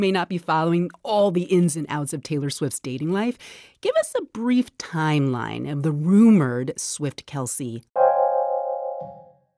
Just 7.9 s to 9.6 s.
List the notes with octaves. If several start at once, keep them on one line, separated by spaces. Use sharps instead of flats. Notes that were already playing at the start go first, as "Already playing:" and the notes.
C5 C#5 D#5 F5 G5 G#5